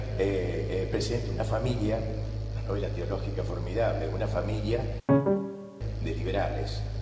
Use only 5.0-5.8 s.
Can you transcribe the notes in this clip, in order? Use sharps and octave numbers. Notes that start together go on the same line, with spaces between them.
C#3 C#4
G3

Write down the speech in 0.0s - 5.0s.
eh, eh, presenta una familia, una novela teológica formidable, una familia